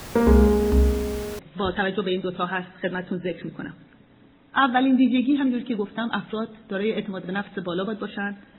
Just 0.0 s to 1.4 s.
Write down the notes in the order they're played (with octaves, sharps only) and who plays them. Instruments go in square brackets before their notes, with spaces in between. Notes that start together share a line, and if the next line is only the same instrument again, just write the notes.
[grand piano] A#3
[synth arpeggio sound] C2 [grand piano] G#3
[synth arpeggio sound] C2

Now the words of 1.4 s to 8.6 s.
با توجه به این دوتا هست خدمتتون ذکر می‌کنم. اولین ویژگی همینجور که گفتم افراد دارای اعتماد به نفس بالا باید باشن